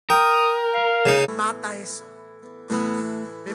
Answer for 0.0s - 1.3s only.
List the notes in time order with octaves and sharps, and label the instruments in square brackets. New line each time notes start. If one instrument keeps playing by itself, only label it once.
[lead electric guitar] A#4 [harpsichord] G5 [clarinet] D#6
[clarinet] F5
[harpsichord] C#3 A#3 D#4